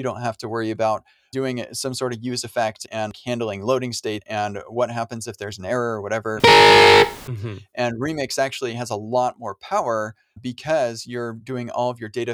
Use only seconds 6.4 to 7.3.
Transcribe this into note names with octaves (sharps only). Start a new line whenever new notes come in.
G#4 A#4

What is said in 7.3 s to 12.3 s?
Mm-hmm. And Remix actually has a lot more power because you're doing all of your data